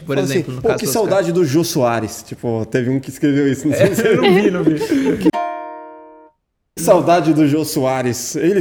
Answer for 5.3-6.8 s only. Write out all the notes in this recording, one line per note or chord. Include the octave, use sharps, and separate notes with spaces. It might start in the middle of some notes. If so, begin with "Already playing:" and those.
D#4 F4 A#4